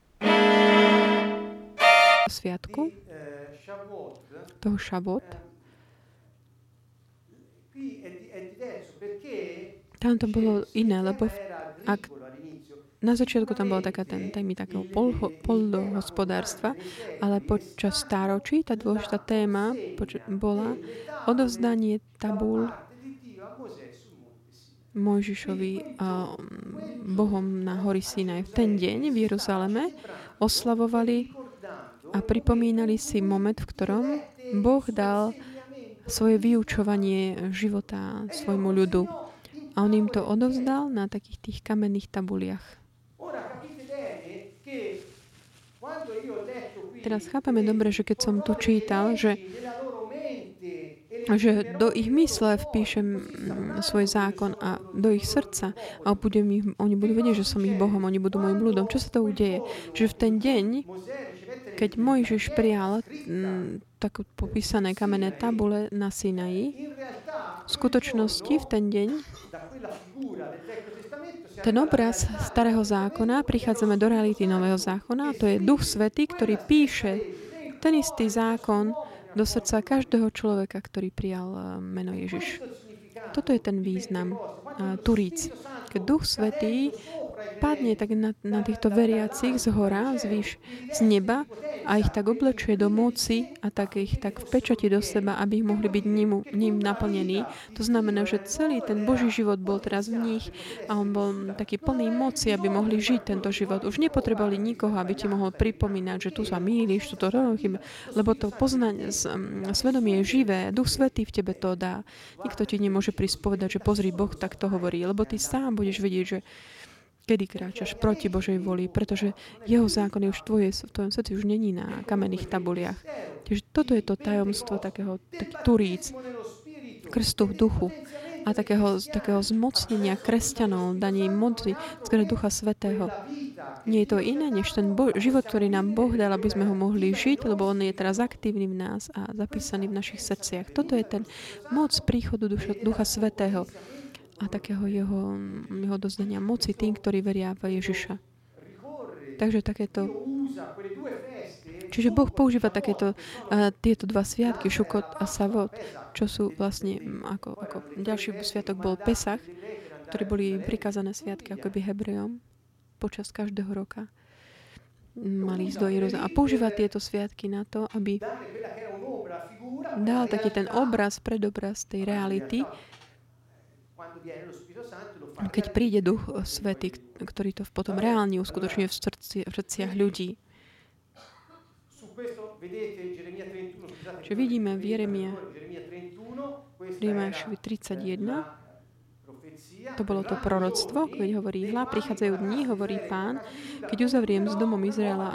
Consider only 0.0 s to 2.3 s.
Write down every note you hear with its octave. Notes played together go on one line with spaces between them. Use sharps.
G#3 A#3 D4 E4
D5 D#5 F5 A#5